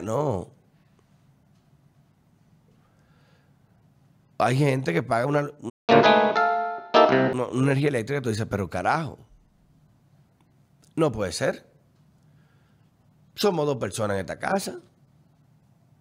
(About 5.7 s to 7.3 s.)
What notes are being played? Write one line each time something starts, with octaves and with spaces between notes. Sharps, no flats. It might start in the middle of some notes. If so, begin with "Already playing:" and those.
D2 A#2 C#3 A3 A#3
G#3 A3 D#4 G#4 B4
A4 F5
A#3 D#4 E4 G4 A4
C2 C3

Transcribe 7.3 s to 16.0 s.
energía eléctrica y tú dices, pero carajo. No puede ser. Somos dos personas en esta casa.